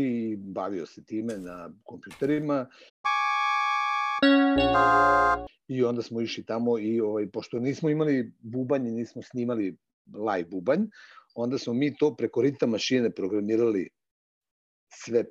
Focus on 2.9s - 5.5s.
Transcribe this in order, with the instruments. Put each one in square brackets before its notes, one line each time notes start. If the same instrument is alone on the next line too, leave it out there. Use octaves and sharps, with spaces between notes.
[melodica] G#5 C#6 D6
[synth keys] C#4 C#5 F#5
A#1 C#5 F#5
[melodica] G#4 C5 F5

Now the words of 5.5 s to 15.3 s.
i onda smo išli tamo i ovaj, pošto nismo imali bubanj i nismo snimali live bubanj, onda smo mi to preko rita mašine programirali sve